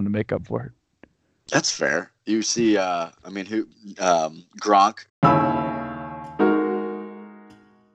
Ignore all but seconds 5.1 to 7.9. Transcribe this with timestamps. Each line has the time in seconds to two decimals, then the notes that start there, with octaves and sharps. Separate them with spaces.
5.23 D#2 C#3 E4 G#5 B5 E6
6.39 G#3 D#4 F#4 A#4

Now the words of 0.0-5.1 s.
to make up for it. That's fair. You see, uh, I mean, who um, Gronk?